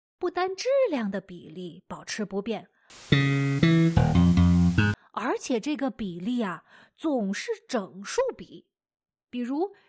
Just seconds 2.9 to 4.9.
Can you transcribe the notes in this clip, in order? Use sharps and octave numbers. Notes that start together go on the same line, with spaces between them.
C#3
E3
D#1
F2
F2
G#2